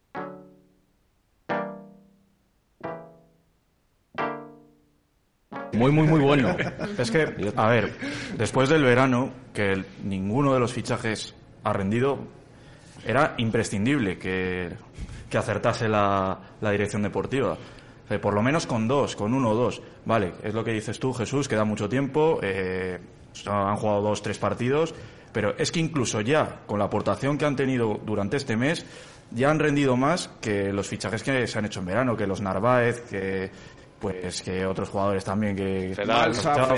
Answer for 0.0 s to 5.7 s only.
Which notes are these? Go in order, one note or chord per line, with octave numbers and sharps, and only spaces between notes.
D3 F#3 C#4
E3 G3 A#3 D4
C#3 E3 A#3 E4 G4
D3 A#3 E4 G4
C#3 G3 A#3 C#4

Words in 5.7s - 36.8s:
Muy, muy, muy bueno. Es que, a ver, después del verano, que el- ninguno de los fichajes ha rendido, era imprescindible que, que acertase la, la dirección deportiva. O sea, por lo menos con dos, con uno o dos. Vale, es lo que dices tú, Jesús, queda mucho tiempo, eh, han jugado dos, tres partidos, pero es que incluso ya, con la aportación que han tenido durante este mes, ya han rendido más que los fichajes que se han hecho en verano, que los Narváez, que pues que otros jugadores también que Fedal, Malsa, Fedal.